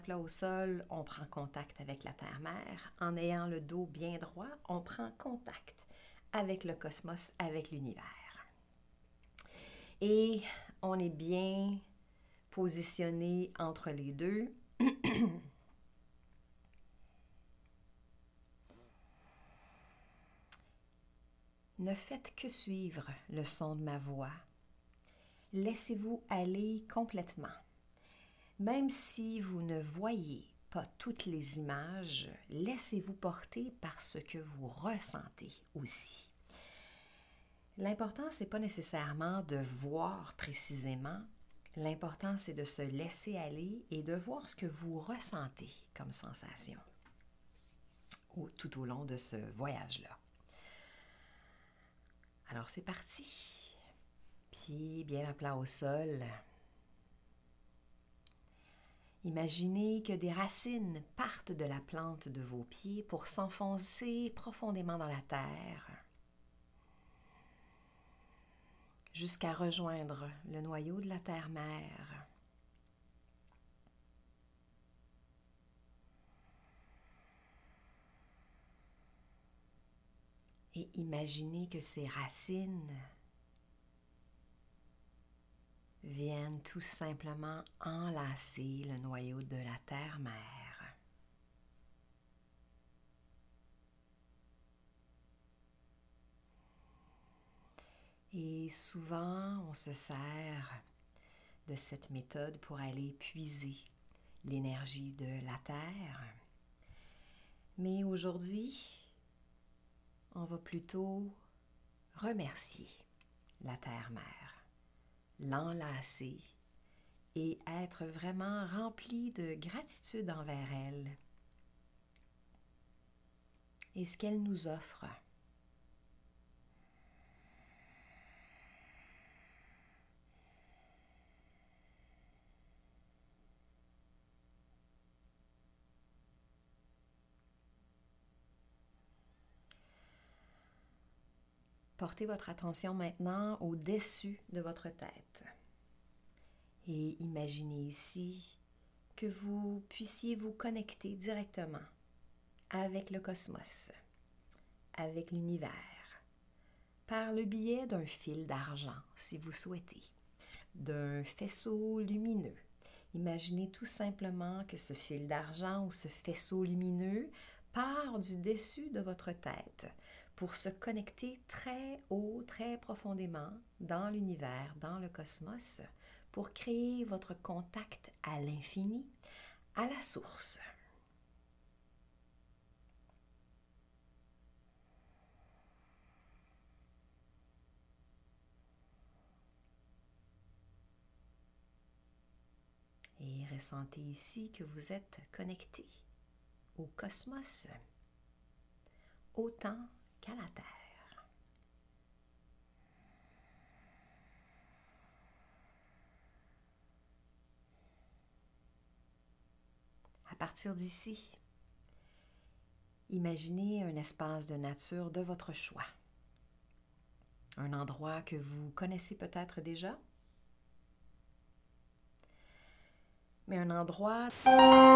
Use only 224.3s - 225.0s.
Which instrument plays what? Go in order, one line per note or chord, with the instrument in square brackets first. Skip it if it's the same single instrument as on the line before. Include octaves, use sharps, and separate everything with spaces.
[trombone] C4 [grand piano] G5
[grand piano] A#5
C6